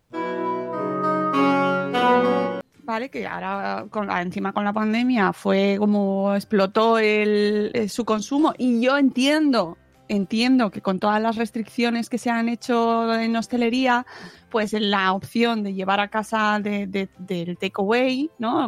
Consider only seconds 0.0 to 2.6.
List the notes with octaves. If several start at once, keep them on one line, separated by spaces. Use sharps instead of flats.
B2 F#3 E4
E4
C#3 F#3 D#4
D#4
C#3 F#3 C#4
A#2 F#3 B3
C#4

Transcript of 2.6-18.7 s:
¿vale? Que ahora con la- encima con la pandemia fue como explotó el, su consumo y yo entiendo, entiendo que con todas las restricciones que se han hecho en hostelería, pues la opción de llevar a casa de- de- del takeaway, ¿no?